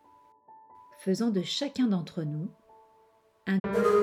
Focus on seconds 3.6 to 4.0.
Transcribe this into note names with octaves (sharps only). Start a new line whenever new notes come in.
G3
G#3 A#4
G#4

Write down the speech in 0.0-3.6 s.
Faisant de chacun d'entre nous un